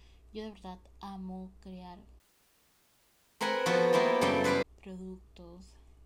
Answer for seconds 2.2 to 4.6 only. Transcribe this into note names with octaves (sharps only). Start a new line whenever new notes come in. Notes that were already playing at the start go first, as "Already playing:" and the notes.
C4 A#4 B4 F#5 G#5
F3 B3 F4 F#4 A4 B4
A#3 B3 E4 F4 G4
F#2 C#3 G3 A4 D5 G5
E4 B4 C5 D5 F5